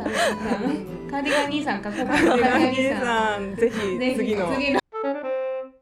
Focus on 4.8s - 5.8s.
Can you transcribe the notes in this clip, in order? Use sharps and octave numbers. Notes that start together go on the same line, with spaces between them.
A4
C#4
D4
C4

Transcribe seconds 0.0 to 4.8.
カーディガン兄さんかここカーディガン兄さん。ぜひね次の次の。